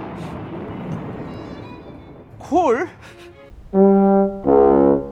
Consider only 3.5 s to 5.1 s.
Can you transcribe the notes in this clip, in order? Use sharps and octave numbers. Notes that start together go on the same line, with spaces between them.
G3
C#2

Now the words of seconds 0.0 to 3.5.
콜?